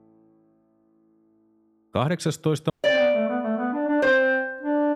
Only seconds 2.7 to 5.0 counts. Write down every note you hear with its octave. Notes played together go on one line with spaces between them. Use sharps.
D5
C4
B3
A3
B3
A3
B3
D4
D4
C4 C5
D4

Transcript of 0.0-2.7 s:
18.